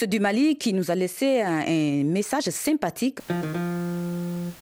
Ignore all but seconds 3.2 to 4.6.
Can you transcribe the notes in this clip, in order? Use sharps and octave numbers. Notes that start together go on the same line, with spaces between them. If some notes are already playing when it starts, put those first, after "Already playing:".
F3
D#3
F3